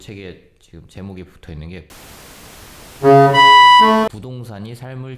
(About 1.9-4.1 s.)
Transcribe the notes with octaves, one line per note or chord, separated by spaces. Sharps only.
C#3
B5
A3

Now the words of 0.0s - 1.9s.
책에 지금 제목이 붙어 있는 게